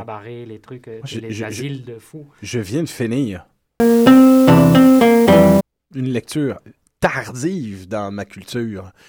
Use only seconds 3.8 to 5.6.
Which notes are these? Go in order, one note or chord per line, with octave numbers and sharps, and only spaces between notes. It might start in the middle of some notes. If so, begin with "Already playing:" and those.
Already playing: A#3
C4
E2 C3 E3 D4
C4
A#3
F2 E3 G3